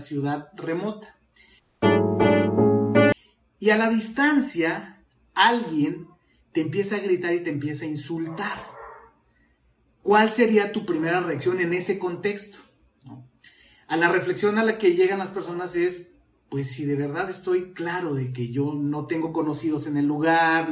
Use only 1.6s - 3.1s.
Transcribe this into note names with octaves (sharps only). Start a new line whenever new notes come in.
G#2 F#3 A3 D4 E4 G#4
G#2 F#3 A3 D4 E4 G#4
A2 G#3 C#4 G#4
A2 G#3 C#4 D4 G#4